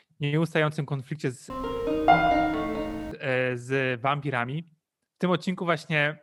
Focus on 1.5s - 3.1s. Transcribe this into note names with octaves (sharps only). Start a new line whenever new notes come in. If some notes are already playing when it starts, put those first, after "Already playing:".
Already playing: C4
A#4
D#4
E3 F5
D#4
A3
D#4